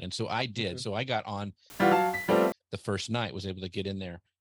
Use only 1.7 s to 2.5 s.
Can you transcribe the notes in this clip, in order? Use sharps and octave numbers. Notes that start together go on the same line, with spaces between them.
E3 G3 F4 F#4
F#3 F5 A5
B6
F3 G3 A3 B3 C4 F4